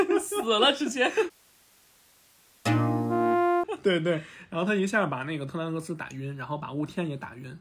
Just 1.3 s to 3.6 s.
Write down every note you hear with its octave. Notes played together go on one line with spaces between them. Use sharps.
A#2 D4 D#4
F4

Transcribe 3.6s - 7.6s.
对对，然后他一下把那个特兰克斯打晕，然后把雾天也打晕。